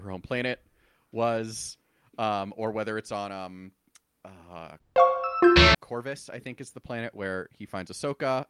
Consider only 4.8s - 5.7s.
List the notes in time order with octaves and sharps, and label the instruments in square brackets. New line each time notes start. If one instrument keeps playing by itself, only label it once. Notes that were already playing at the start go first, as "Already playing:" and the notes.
[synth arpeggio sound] C5 F5 C#6
[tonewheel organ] E6
[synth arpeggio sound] F4 G6
[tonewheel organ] D#2 C#5 [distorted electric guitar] E3 A3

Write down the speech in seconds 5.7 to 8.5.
Corvus, I think is the planet where he finds Ahsoka,